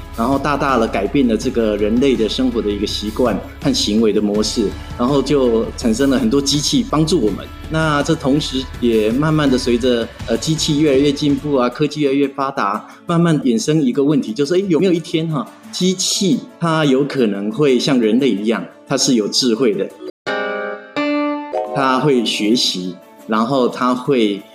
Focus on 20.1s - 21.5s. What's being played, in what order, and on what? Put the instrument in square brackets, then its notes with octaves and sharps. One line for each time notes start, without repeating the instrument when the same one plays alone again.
[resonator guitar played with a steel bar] G3 G#3 C4
D4